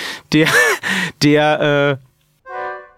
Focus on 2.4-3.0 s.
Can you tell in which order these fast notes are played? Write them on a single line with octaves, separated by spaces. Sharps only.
C5 F#4 B4 D5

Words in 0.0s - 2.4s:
Der, der,